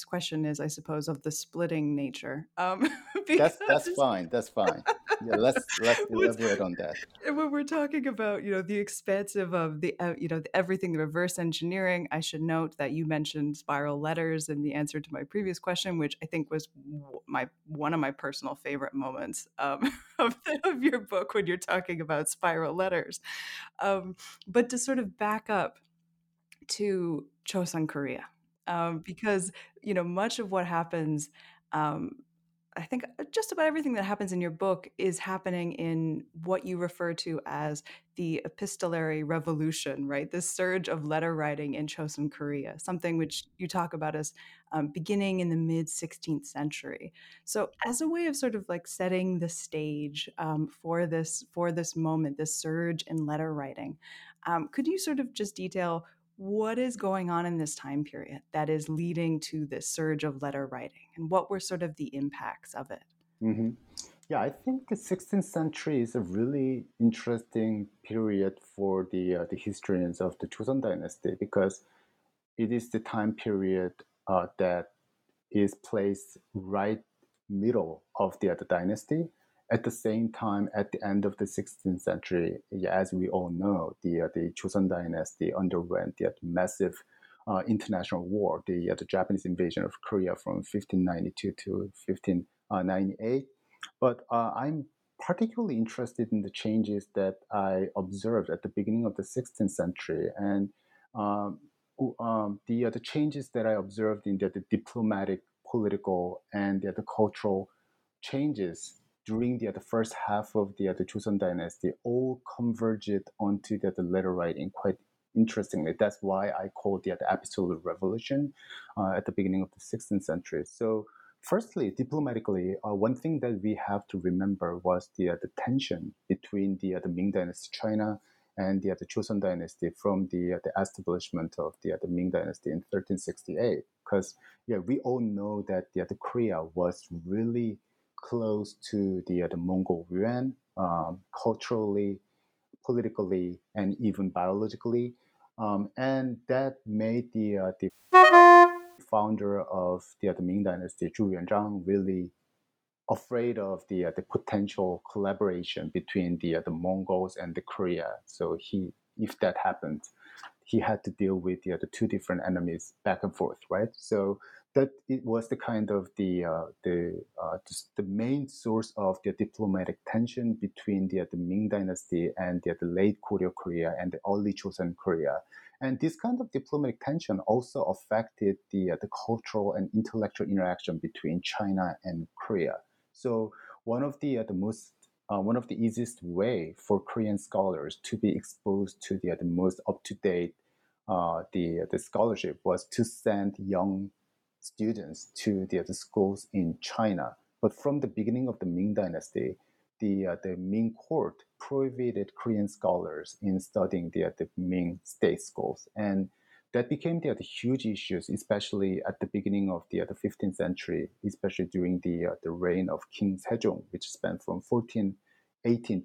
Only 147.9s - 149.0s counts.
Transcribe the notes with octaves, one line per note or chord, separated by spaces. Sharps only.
F#4
D#5
F4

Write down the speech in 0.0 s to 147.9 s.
question is, I suppose, of the splitting nature. Um, that's that's fine. That's fine. Yeah, let's let's elaborate on that. And when we're talking about, you know, the expansive of the, uh, you know, the, everything, the reverse engineering, I should note that you mentioned spiral letters in the answer to my previous question, which I think was my one of my personal favorite moments um, of, the, of your book when you're talking about spiral letters. Um, but to sort of back up to Chosun Korea um, because you know much of what happens. Um, I think uh, just about everything that happens in your book is happening in what you refer to as the epistolary revolution, right? This surge of letter writing in Chosun Korea, something which you talk about as um, beginning in the mid 16th century. So, as a way of sort of like setting the stage um, for this for this moment, this surge in letter writing, um, could you sort of just detail what is going on in this time period that is leading to this surge of letter writing and what were sort of the impacts of it mm-hmm. yeah i think the 16th century is a really interesting period for the uh, the historians of the joseon dynasty because it is the time period uh, that is placed right middle of the, other dynasty at the same time, at the end of the 16th century, as we all know, the uh, the Joseon dynasty underwent the massive uh, international war, the uh, the Japanese invasion of Korea from 1592 to 1598. But uh, I'm particularly interested in the changes that I observed at the beginning of the 16th century, and um, um, the uh, the changes that I observed in the, the diplomatic, political, and the, the cultural changes during the, the first half of the, the Joseon dynasty all converged onto the, the letter writing quite interestingly. That's why I call the, the epistolary revolution uh, at the beginning of the 16th century. So firstly, diplomatically, uh, one thing that we have to remember was the, uh, the tension between the, uh, the Ming Dynasty China and the, the Joseon Dynasty from the, the establishment of the, the Ming Dynasty in 1368. Because yeah, we all know that the, the Korea was really close to the, the Mongol Yuan um, culturally, politically, and even biologically. Um, and that made the uh, the